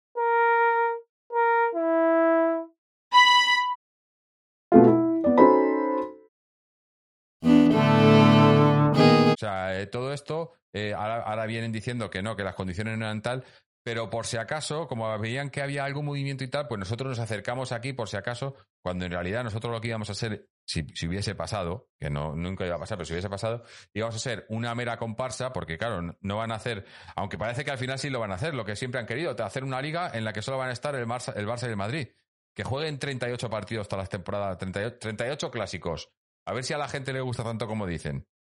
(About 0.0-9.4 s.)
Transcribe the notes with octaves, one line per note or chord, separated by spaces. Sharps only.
A#4
A#4
E4
B5
B2 A3 F4
E4
B3 D5
C#4 D#4 F#4 A4 C5 B5
E2 B3 D4
A2 D3 A3 B3 A4
A#2 D#3 B3 G#4